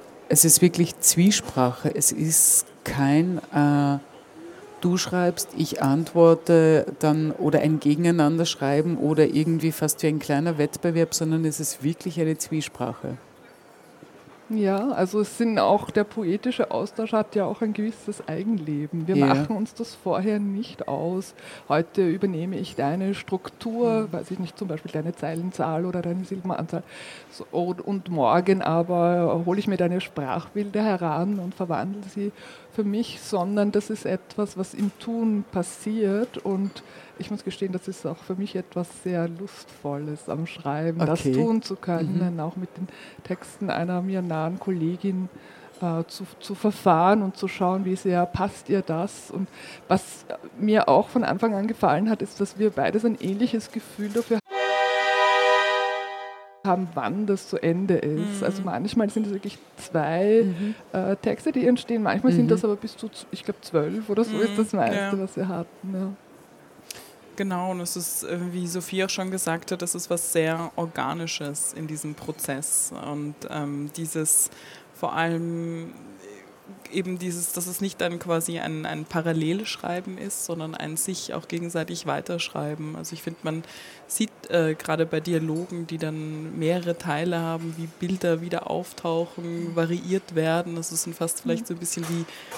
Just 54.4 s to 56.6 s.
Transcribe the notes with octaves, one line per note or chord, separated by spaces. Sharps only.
G4 B4 D#5 G5 G#5 B5